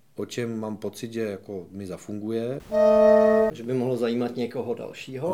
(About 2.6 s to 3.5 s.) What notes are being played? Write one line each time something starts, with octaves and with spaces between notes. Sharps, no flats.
A3 D#5